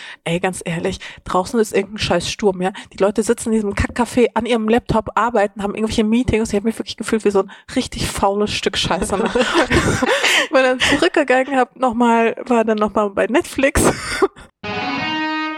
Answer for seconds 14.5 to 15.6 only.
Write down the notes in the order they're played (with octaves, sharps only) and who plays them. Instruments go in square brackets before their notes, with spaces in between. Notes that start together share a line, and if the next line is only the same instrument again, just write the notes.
[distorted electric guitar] G#3
B3
C#4
B3
D#4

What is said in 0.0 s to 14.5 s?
ey, ganz ehrlich, draußen ist irgendein scheiß Sturm, ja. Die Leute sitzen in diesem Kackcafé an ihrem Laptop, arbeiten, haben irgendwelche Meetings. Ich habe mich wirklich gefühlt wie so ein richtig faules Stück Scheiße. Ne? bin dann zurückgegangen, hab noch mal, war dann noch mal bei Netflix.